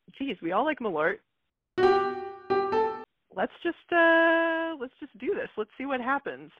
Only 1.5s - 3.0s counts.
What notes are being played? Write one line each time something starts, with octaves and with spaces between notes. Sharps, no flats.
F#4
G4
G4
A4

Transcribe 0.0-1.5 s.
geez, we all like Malort.